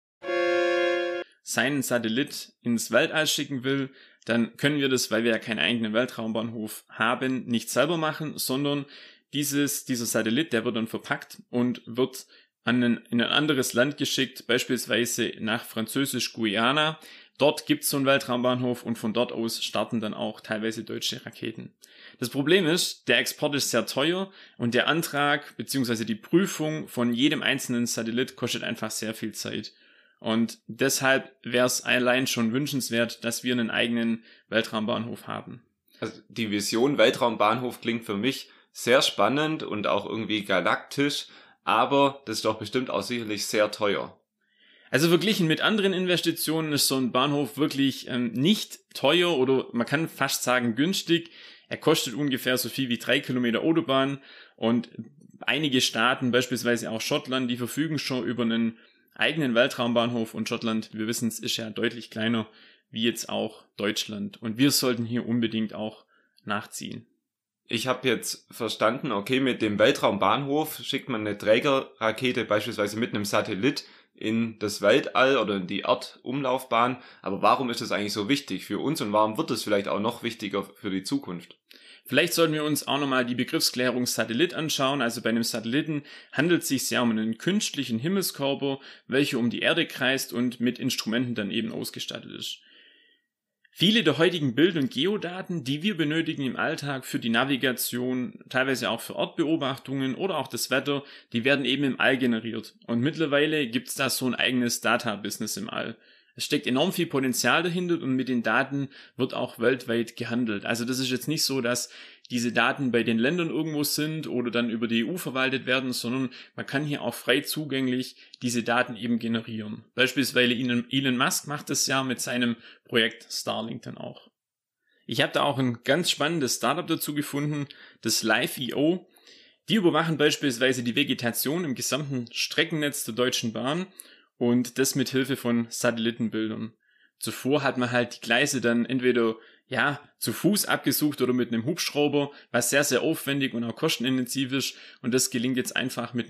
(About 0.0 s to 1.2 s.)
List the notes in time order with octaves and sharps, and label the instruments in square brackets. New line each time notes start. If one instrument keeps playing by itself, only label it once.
[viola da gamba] F4 C5 C#5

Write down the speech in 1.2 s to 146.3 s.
seinen Satellit ins Weltall schicken will, dann können wir das, weil wir ja keinen eigenen Weltraumbahnhof haben, nicht selber machen, sondern dieses, dieser Satellit, der wird dann verpackt und wird an ein, in ein anderes Land geschickt, beispielsweise nach Französisch-Guyana. Dort gibt's so einen Weltraumbahnhof und von dort aus starten dann auch teilweise deutsche Raketen. Das Problem ist, der Export ist sehr teuer und der Antrag bzw. die Prüfung von jedem einzelnen Satellit kostet einfach sehr viel Zeit. Und deshalb wäre es allein schon wünschenswert, dass wir einen eigenen Weltraumbahnhof haben. Also die Vision Weltraumbahnhof klingt für mich sehr spannend und auch irgendwie galaktisch, aber das ist doch bestimmt auch sicherlich sehr teuer. Also verglichen mit anderen Investitionen ist so ein Bahnhof wirklich ähm, nicht teuer oder man kann fast sagen günstig. Er kostet ungefähr so viel wie drei Kilometer Autobahn und einige Staaten, beispielsweise auch Schottland, die verfügen schon über einen eigenen Weltraumbahnhof und Schottland, wir wissen es, ist ja deutlich kleiner wie jetzt auch Deutschland und wir sollten hier unbedingt auch nachziehen. Ich habe jetzt verstanden, okay, mit dem Weltraumbahnhof schickt man eine Trägerrakete beispielsweise mit einem Satellit in das Weltall oder in die Erdumlaufbahn. Aber warum ist das eigentlich so wichtig für uns und warum wird es vielleicht auch noch wichtiger für die Zukunft? Vielleicht sollten wir uns auch nochmal die Begriffsklärung Satellit anschauen. Also bei einem Satelliten handelt es sich ja um einen künstlichen Himmelskörper, welcher um die Erde kreist und mit Instrumenten dann eben ausgestattet ist. Viele der heutigen Bild- und Geodaten, die wir benötigen im Alltag für die Navigation, teilweise auch für Ortbeobachtungen oder auch das Wetter, die werden eben im All generiert. Und mittlerweile gibt's da so ein eigenes Data-Business im All. Es steckt enorm viel Potenzial dahinter und mit den Daten wird auch weltweit gehandelt. Also das ist jetzt nicht so, dass diese Daten bei den Ländern irgendwo sind oder dann über die EU verwaltet werden, sondern man kann hier auch frei zugänglich diese Daten eben generieren. Beispielsweise Elon Musk macht das ja mit seinem Projekt Starlink dann auch. Ich habe da auch ein ganz spannendes Startup dazu gefunden, das Live.io. Die überwachen beispielsweise die Vegetation im gesamten Streckennetz der Deutschen Bahn und das mit Hilfe von Satellitenbildern. Zuvor hat man halt die Gleise dann entweder ja zu Fuß abgesucht oder mit einem Hubschrauber, was sehr sehr aufwendig und auch kostenintensiv ist und das gelingt jetzt einfach mit